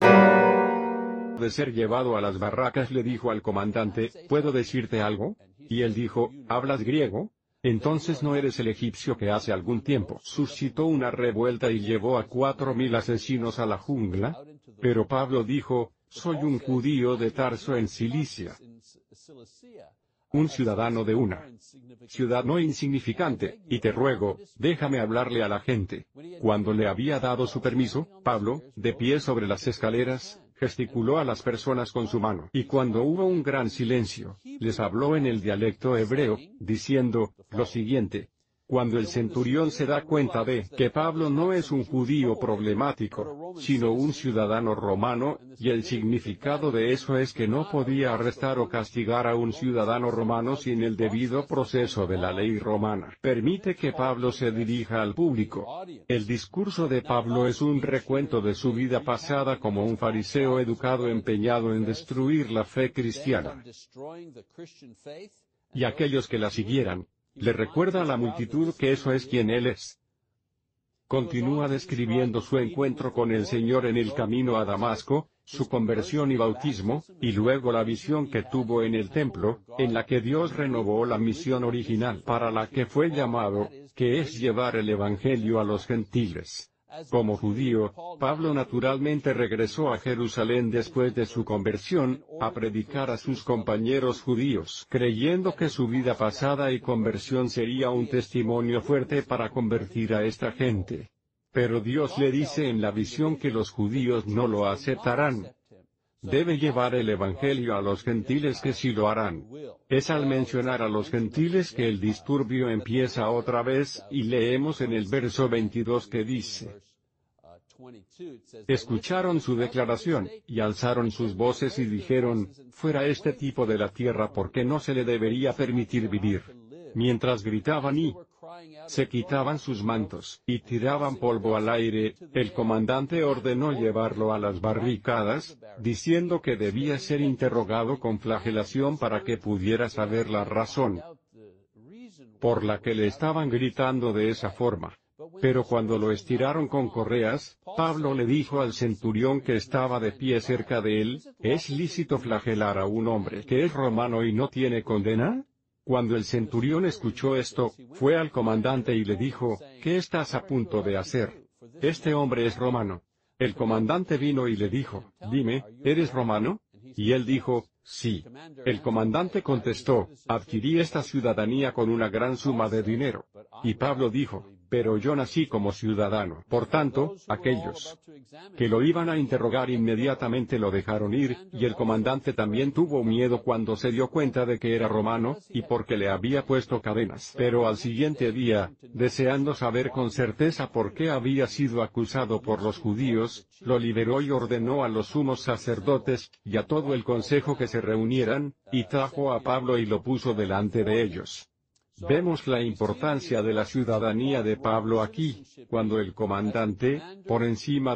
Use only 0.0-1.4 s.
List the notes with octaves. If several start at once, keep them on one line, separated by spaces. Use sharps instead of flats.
F#3 G3 A#3 B4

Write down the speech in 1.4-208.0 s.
de ser llevado a las barracas le dijo al comandante, ¿puedo decirte algo? Y él dijo, ¿hablas griego? Entonces no eres el egipcio que hace algún tiempo suscitó una revuelta y llevó a cuatro mil asesinos a la jungla? Pero Pablo dijo, soy un judío de Tarso en Cilicia un ciudadano de una ciudad no insignificante, y te ruego, déjame hablarle a la gente. Cuando le había dado su permiso, Pablo, de pie sobre las escaleras, gesticuló a las personas con su mano. Y cuando hubo un gran silencio, les habló en el dialecto hebreo, diciendo, lo siguiente, cuando el centurión se da cuenta de que Pablo no es un judío problemático, sino un ciudadano romano, y el significado de eso es que no podía arrestar o castigar a un ciudadano romano sin el debido proceso de la ley romana. Permite que Pablo se dirija al público. El discurso de Pablo es un recuento de su vida pasada como un fariseo educado empeñado en destruir la fe cristiana. Y aquellos que la siguieran, le recuerda a la multitud que eso es quien Él es. Continúa describiendo su encuentro con el Señor en el camino a Damasco, su conversión y bautismo, y luego la visión que tuvo en el templo, en la que Dios renovó la misión original para la que fue llamado, que es llevar el Evangelio a los gentiles. Como judío, Pablo naturalmente regresó a Jerusalén después de su conversión, a predicar a sus compañeros judíos, creyendo que su vida pasada y conversión sería un testimonio fuerte para convertir a esta gente. Pero Dios le dice en la visión que los judíos no lo aceptarán, debe llevar el Evangelio a los gentiles que sí lo harán. Es al mencionar a los gentiles que el disturbio empieza otra vez, y leemos en el verso 22 que dice, Escucharon su declaración, y alzaron sus voces y dijeron, fuera este tipo de la tierra porque no se le debería permitir vivir. Mientras gritaban y se quitaban sus mantos, y tiraban polvo al aire, el comandante ordenó llevarlo a las barricadas, diciendo que debía ser interrogado con flagelación para que pudiera saber la razón por la que le estaban gritando de esa forma. Pero cuando lo estiraron con correas, Pablo le dijo al centurión que estaba de pie cerca de él, ¿es lícito flagelar a un hombre que es romano y no tiene condena? Cuando el centurión escuchó esto, fue al comandante y le dijo, ¿qué estás a punto de hacer? Este hombre es romano. El comandante vino y le dijo, dime, ¿eres romano? Y él dijo, sí. El comandante contestó, adquirí esta ciudadanía con una gran suma de dinero. Y Pablo dijo, pero yo nací como ciudadano. Por tanto, aquellos que lo iban a interrogar inmediatamente lo dejaron ir, y el comandante también tuvo miedo cuando se dio cuenta de que era romano, y porque le había puesto cadenas. Pero al siguiente día, deseando saber con certeza por qué había sido acusado por los judíos, lo liberó y ordenó a los sumos sacerdotes, y a todo el consejo que se reunieran, y trajo a Pablo y lo puso delante de ellos. Vemos la importancia de la ciudadanía de Pablo aquí, cuando el comandante, por encima